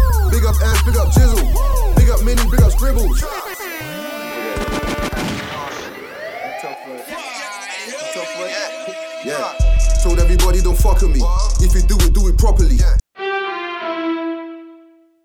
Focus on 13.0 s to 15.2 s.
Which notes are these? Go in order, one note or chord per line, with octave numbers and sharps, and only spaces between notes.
G4
F4
E4